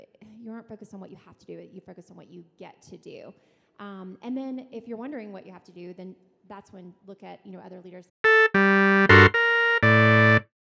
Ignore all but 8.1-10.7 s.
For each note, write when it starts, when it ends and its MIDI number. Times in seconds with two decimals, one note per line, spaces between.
8.24 8.46 69
8.54 9.06 55
9.09 9.27 43
9.09 9.27 66
9.09 9.27 69
9.09 9.27 70
9.09 9.27 84
9.34 9.78 70
9.83 10.37 45
9.83 10.37 74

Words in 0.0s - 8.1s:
you aren't focused on what you have to do you focus on what you get to do. Um, and then if you're wondering what you have to do then that's when look at you know other leaders.